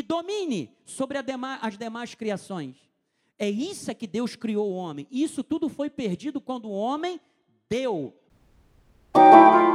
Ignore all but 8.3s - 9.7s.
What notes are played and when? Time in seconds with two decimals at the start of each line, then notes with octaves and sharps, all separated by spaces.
9.15 F#3 D#4 G5 D6
9.32 A3 E4 D6
9.51 F4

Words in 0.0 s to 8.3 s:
domine sobre as demais criações. É isso é que Deus criou o homem. Isso tudo foi perdido quando o homem deu